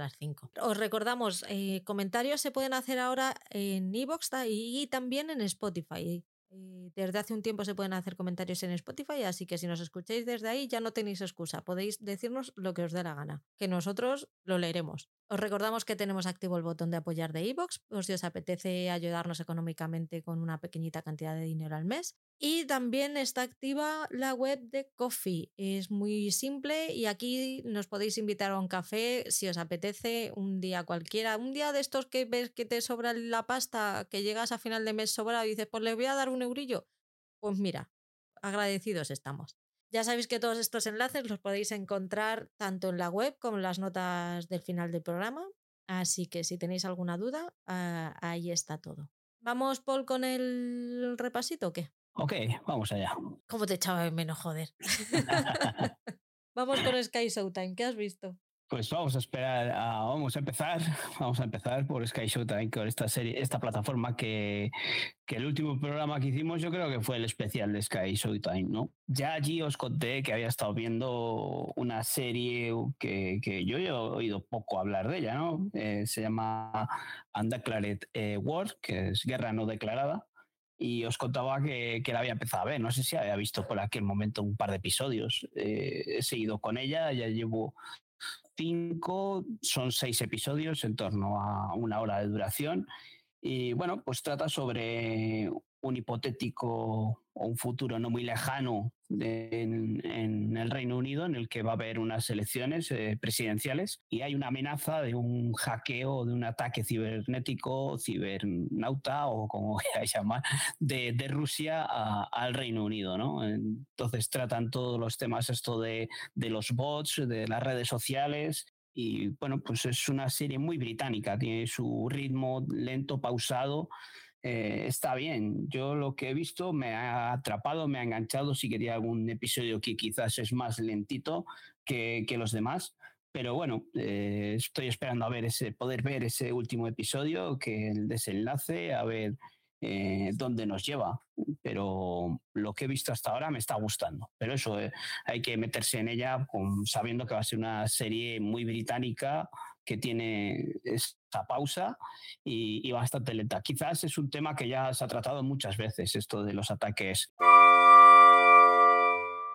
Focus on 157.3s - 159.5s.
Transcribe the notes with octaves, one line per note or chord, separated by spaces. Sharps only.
F2 F5 B5 D6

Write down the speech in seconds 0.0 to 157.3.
las cinco. Os recordamos, eh, comentarios se pueden hacer ahora en iVoox y también en Spotify. Eh, desde hace un tiempo se pueden hacer comentarios en Spotify, así que si nos escucháis desde ahí ya no tenéis excusa, podéis decirnos lo que os dé la gana, que nosotros lo leeremos. Os recordamos que tenemos activo el botón de apoyar de iVoox, pues si os apetece ayudarnos económicamente con una pequeñita cantidad de dinero al mes. Y también está activa la web de Coffee. Es muy simple y aquí nos podéis invitar a un café si os apetece un día cualquiera. Un día de estos que ves que te sobra la pasta, que llegas a final de mes sobrado y dices, pues le voy a dar un eurillo. Pues mira, agradecidos estamos. Ya sabéis que todos estos enlaces los podéis encontrar tanto en la web como en las notas del final del programa. Así que si tenéis alguna duda, ah, ahí está todo. ¿Vamos, Paul, con el repasito o qué? Ok, vamos allá. ¿Cómo te echaba de menos, joder? vamos con Sky Showtime, ¿qué has visto? Pues vamos a esperar, vamos a empezar, vamos a empezar por Sky Showtime con esta serie, esta plataforma que, que, el último programa que hicimos yo creo que fue el especial de Sky Showtime, ¿no? Ya allí os conté que había estado viendo una serie que, que yo he oído poco hablar de ella, ¿no? Eh, se llama Undeclared eh, War, que es Guerra No Declarada y os contaba que, que, la había empezado a ver. No sé si había visto por aquel momento un par de episodios. Eh, he seguido con ella, ya llevo cinco, son seis episodios en torno a una hora de duración. Y bueno, pues trata sobre un hipotético o un futuro no muy lejano en, el Reino Unido en el que va a haber unas elecciones eh, presidenciales y hay una amenaza de un hackeo, de un ataque cibernético, cibernauta o como queráis llamar, de, Rusia al Reino Unido. ¿no? Entonces tratan todos los temas esto de, de los bots, de las redes sociales y bueno, pues es una serie muy británica, tiene su ritmo lento, pausado eh, está bien. Yo lo que he visto me ha atrapado, me ha enganchado. Si quería algún episodio que quizás es más lentito que, los demás. Pero bueno, eh, estoy esperando a ver ese, poder ver ese último episodio, que el desenlace, a ver eh, dónde nos lleva. Pero lo que he visto hasta ahora me está gustando. Pero eso, hay que meterse en ella sabiendo que va a ser una serie muy británica que tiene esa pausa y, bastante lenta. Quizás es un tema que ya se ha tratado muchas veces, esto de los ataques